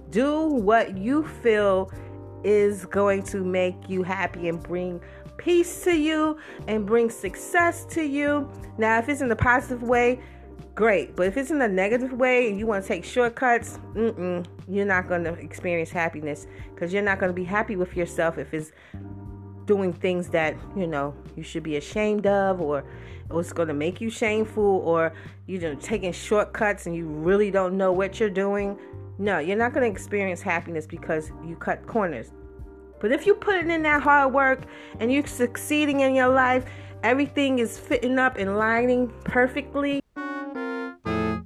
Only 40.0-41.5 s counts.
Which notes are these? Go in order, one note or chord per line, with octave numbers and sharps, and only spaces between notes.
C#4 D4 F#4
C4 F4 A#4
E2 A2 F3 A3 G#4 A4